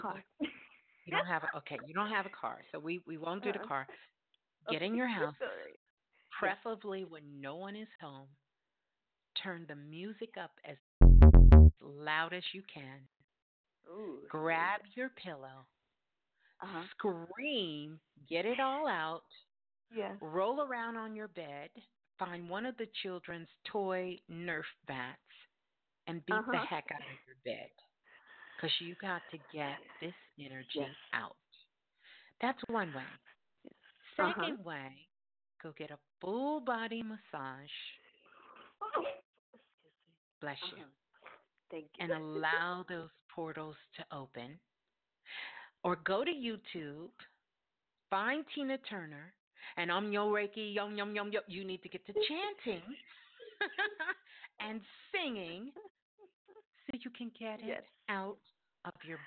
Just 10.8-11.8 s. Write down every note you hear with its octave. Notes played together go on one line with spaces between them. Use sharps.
F1
D#2
F1
D#2